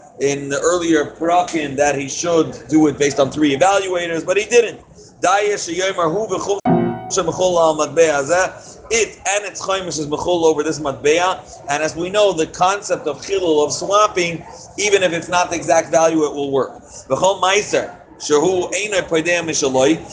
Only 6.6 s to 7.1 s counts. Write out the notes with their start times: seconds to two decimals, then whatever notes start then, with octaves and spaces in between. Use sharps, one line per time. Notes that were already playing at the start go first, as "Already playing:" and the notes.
6.65 C2 A#2 F3 F#5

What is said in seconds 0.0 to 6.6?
in the earlier Prakin that he should do it based on three evaluators, but he didn't.